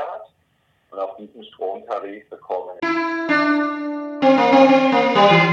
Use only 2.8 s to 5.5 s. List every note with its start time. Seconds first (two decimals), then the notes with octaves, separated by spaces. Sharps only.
2.82 E4
3.29 D4
4.22 C4
4.38 A#3
4.52 C4
4.69 C4
4.92 A#3
5.15 G3
5.30 E3